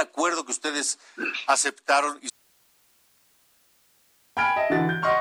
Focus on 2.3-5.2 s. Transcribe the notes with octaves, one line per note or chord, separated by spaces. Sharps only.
G5 G#5 B5 F6 G#6 D7
D#5 E5 A5
D3 E3 F#4 A6
G6
D#5 F#5 C6 C#6 F6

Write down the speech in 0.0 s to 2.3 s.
acuerdo que ustedes aceptaron? Y